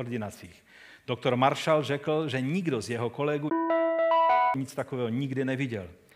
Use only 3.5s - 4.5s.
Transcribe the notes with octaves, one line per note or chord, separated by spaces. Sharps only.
E4
E5
E5
B5
F#5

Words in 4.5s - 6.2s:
nic takového nikdy neviděl.